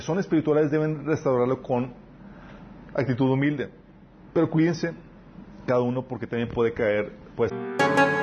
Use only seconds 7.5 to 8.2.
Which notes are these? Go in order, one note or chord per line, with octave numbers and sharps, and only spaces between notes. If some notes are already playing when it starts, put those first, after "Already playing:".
Already playing: B2 G3 A#3 G4
F#2 D3 F#3 A3 C#4
C#4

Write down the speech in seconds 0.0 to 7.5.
son espirituales deben restaurarlo con actitud humilde. Pero cuídense cada uno porque también puede caer, puede